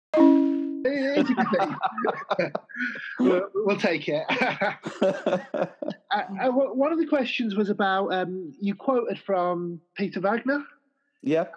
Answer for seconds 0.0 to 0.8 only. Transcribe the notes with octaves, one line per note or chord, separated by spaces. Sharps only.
C#4 E4 D#5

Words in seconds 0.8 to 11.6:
it's a good thing. we'll, we'll take it. Uh, uh, one of the questions was about um, you quoted from Peter Wagner. yeah